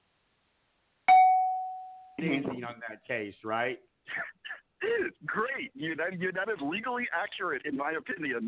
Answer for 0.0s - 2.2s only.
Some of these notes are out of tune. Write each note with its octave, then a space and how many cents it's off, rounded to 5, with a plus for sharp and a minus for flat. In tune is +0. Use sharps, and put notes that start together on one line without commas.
F#5 +15